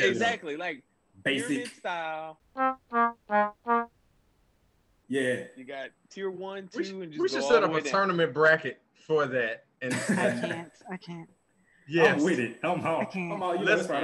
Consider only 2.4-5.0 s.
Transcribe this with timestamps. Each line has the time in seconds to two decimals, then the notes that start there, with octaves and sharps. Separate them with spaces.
2.57 C4
2.94 A#3
3.30 G#3
3.67 A#3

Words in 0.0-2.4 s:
exactly. Like basic. style.